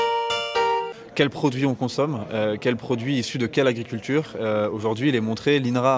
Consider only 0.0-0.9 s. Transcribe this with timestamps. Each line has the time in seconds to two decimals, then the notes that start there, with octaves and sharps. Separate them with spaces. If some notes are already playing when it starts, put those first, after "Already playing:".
Already playing: A#4 D5
0.30 D5 F5
0.55 G4 A#4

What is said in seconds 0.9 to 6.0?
quels produits on consomme, euh, quels produits issus de quelle agriculture. Euh, aujourd'hui, il est montré, l'INRA